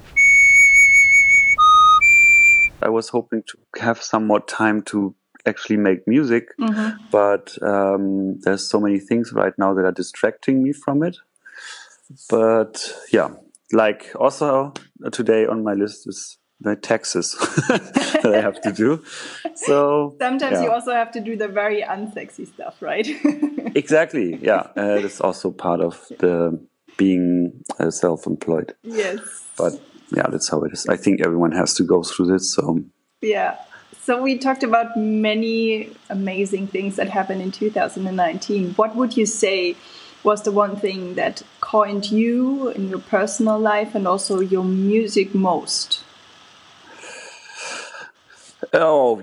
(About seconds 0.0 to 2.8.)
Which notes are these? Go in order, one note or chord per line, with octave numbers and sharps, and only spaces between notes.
C#7
D#6
D7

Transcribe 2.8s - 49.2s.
I was hoping to have some more time to actually make music, mm-hmm. but um, there's so many things right now that are distracting me from it. But yeah, like also today on my list is my taxes that I have to do. So sometimes yeah. you also have to do the very unsexy stuff, right? exactly. Yeah, uh, it's also part of the being uh, self-employed. Yes. But yeah, that's how it is. I think everyone has to go through this. So yeah. So we talked about many amazing things that happened in 2019. What would you say was the one thing that coined you in your personal life and also your music most? Oh